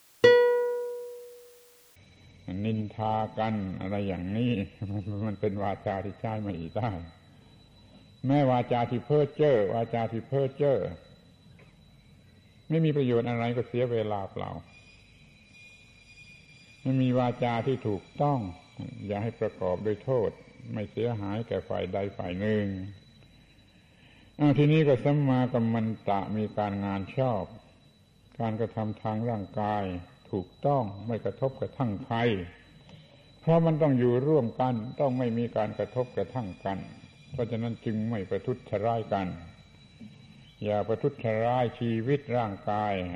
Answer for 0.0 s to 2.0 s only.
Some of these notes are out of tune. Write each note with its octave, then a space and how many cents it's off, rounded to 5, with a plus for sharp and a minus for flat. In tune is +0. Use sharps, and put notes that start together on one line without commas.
B4 -30